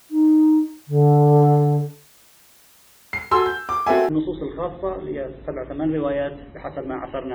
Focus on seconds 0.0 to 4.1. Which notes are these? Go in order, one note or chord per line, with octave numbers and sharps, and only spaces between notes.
D#4
D3
C7
F#4 A4 G#5 C6 E6
G6
D6
C4 F#4 A4 E5 G#5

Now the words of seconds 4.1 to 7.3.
النصوص الخاصة هي سبع ثمان روايات بحسب ما عثرنا